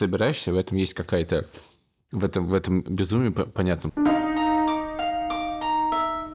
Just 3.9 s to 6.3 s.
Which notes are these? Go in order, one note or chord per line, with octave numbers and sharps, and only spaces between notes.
D4
D#4 F5
A#5
D6
F5
D6
A#5
E5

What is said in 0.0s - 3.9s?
собираешься, в этом есть какая-то в этом, в этом безумии, понятном,